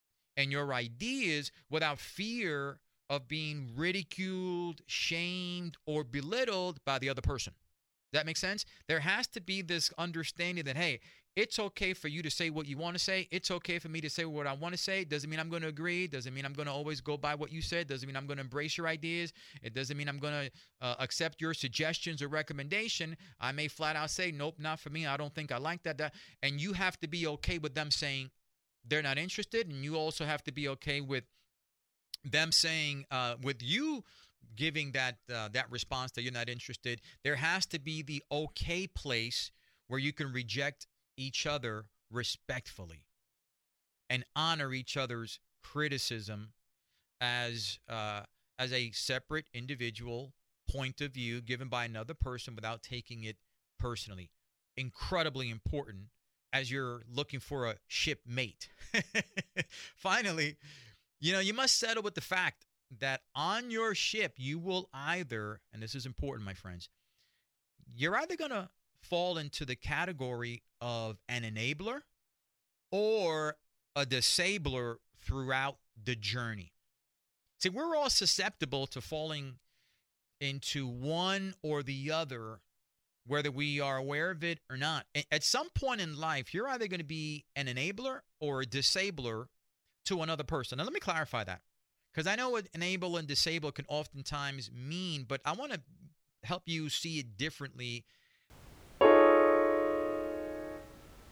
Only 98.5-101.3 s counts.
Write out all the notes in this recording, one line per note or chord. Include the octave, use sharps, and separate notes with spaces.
D#4 F4 G#4 A4 C#5